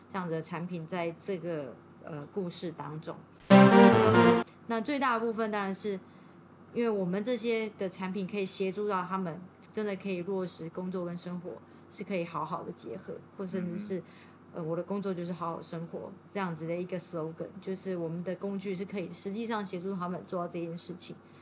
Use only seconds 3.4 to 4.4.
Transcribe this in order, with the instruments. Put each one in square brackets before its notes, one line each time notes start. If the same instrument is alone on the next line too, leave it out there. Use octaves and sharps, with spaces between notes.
[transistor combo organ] C3 [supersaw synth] G3
[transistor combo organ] G3 A#3
A2
F3 A#3